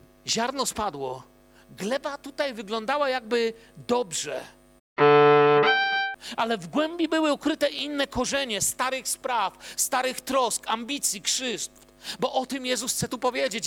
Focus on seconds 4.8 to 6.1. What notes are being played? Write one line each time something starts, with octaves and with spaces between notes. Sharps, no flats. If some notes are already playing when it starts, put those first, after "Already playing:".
D3
G5